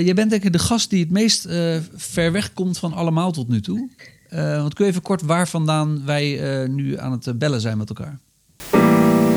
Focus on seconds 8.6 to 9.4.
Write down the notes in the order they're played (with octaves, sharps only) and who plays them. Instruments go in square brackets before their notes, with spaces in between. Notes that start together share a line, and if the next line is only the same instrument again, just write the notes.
[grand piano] A2 E3 G3 A#3 D6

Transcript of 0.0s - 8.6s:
jij bent denk ik de gast die het meest uh, ver weg komt van allemaal tot nu toe. Uh, want kun je even kort waar vandaan wij nu aan het bellen zijn met elkaar?